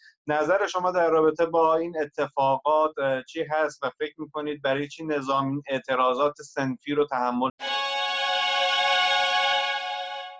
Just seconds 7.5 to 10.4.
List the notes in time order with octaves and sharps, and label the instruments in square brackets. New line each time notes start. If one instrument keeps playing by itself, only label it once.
[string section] C#5 F#5 G#5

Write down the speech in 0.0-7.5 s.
نظر شما در رابطه با این اتفاقات چی هست و فکر می‌کنید برای چی نظام اعتراضات سنفی رو تحمل